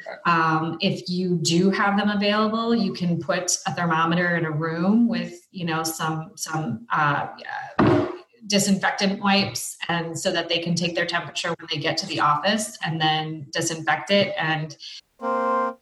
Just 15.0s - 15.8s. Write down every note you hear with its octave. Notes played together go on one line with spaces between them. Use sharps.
A#3 C4 C5